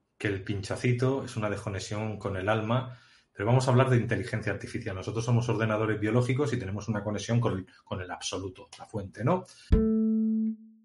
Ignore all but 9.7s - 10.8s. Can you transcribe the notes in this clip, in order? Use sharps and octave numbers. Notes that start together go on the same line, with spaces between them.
A3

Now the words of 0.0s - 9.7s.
que, el pinchacito es una desconexión con el alma, pero vamos a hablar de inteligencia artificial. Nosotros somos ordenadores biológicos y tenemos una conexión con con el absoluto, la fuente, ¿no?